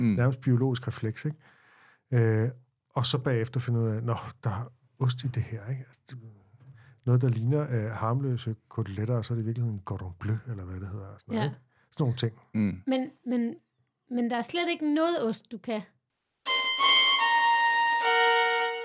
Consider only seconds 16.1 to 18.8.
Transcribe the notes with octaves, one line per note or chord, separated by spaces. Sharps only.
C6
C6 C#6
A#5
A#4 F#5